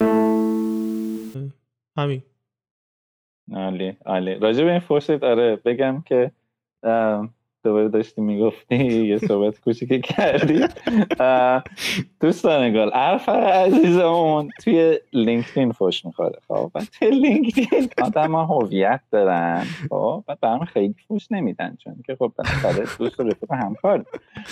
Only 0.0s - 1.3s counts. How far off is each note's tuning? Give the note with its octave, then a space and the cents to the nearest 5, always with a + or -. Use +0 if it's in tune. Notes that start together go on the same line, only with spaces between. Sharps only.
A3 +0 E4 +0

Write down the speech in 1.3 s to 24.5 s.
همین عالی عالی. راجع به این فرصت آره بگم که دوباره داشتی می‌گفتی یه صحبت کوچیکی کردی. دوستان گل عرف عزیزمون توی لینکدین فوش می‌خوره. خب توی لینکدین آدم هویت دارن. خب بعد برام خیلی فوش نمیدن چون که خب بالاخره دوست و رفیق همکار.